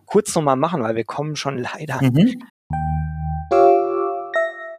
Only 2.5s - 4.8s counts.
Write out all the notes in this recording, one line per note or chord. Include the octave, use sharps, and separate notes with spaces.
D#2 G5
F4 G4 C#5 F5 D6 E6
E5 A#6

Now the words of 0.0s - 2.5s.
kurz nochmal machen, weil wir kommen schon leider mhm.